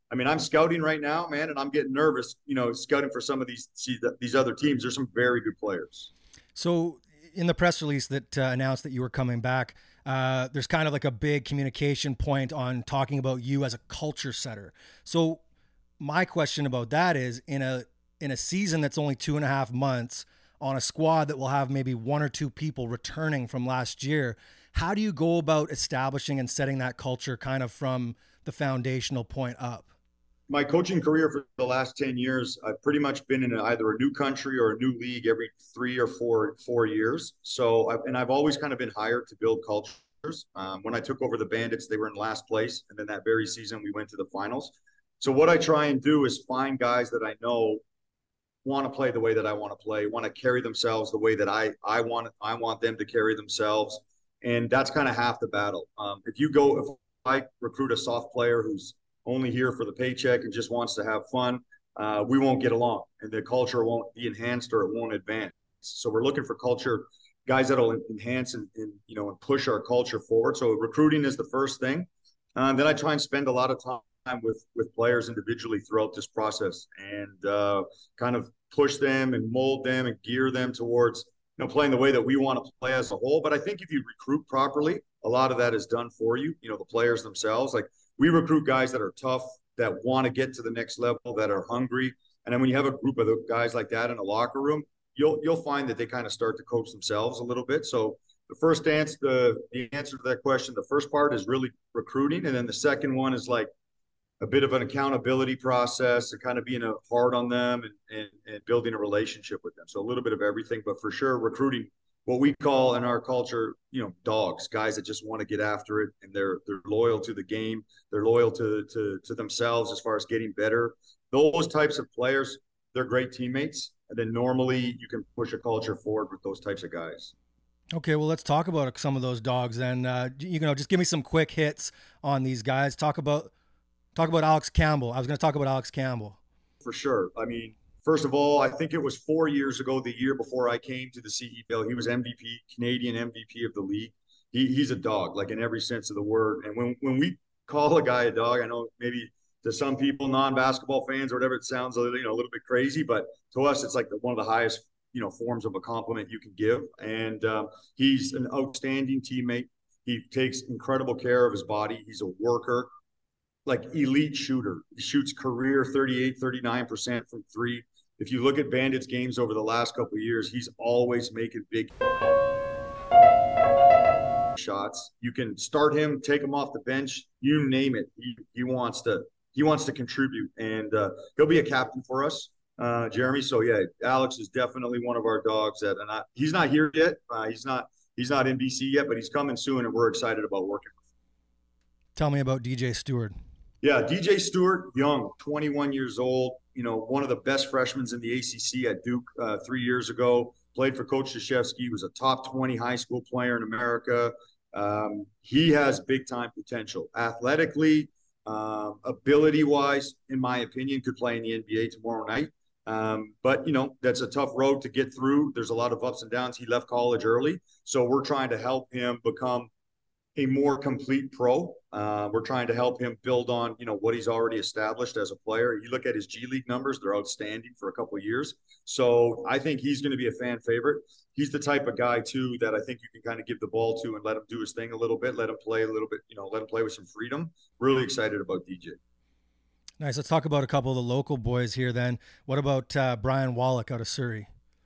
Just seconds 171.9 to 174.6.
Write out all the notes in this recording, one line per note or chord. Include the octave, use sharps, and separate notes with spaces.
C5
C#5
F5
E5
E5
C#5
F5
E5
E5